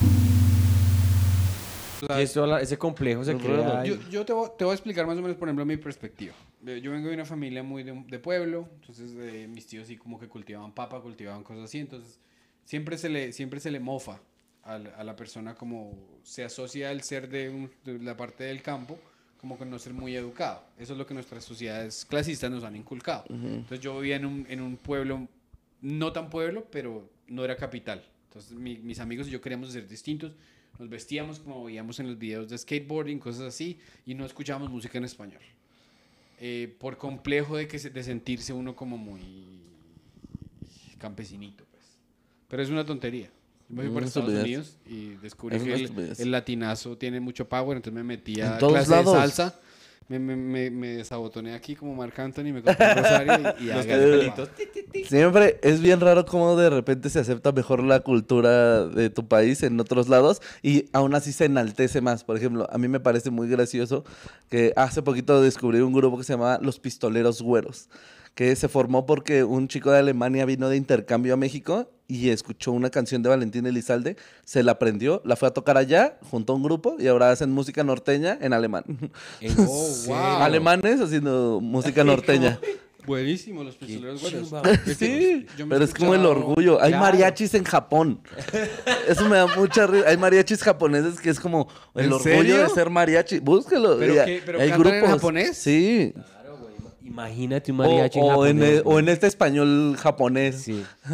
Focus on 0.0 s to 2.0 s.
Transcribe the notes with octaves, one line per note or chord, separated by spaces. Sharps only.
F#2 A2 B3 D4